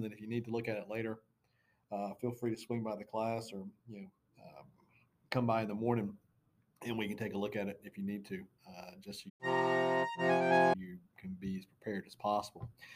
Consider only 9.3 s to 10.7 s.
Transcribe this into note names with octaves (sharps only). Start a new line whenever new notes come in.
C3 F3 A#5
C3 F3 A#5
G#5
G5
G#5